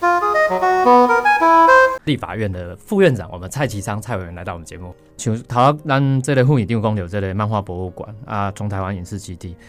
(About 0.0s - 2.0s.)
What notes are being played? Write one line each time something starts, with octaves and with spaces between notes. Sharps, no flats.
F4
G#4
D#5
F#3
F#4
B3
A#4
G#5
E4
C5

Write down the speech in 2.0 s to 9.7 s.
立法院的副院长，我们蔡其昌蔡委员来到我们节目，请他咱这类护影定公有这类漫画博物馆啊，中台湾影视基地。